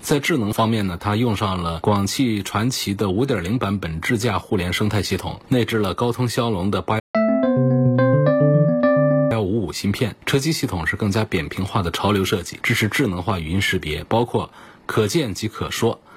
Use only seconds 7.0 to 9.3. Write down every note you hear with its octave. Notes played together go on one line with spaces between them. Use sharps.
A3 E5
C4
B3 C5
C3
B3
B2
C4 C5
D3
C4 D5
D3
E3
B3
C4 D5
D3
C4